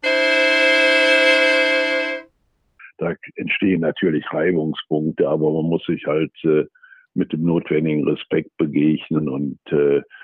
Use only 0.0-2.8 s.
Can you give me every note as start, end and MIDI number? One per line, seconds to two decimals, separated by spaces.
0.04 2.19 62
0.04 2.19 64
0.04 2.19 72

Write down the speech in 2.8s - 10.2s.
da entstehen natürlich Reibungspunkte, aber man muss sich halt äh, mit dem notwendigen Respekt begegnen und äh,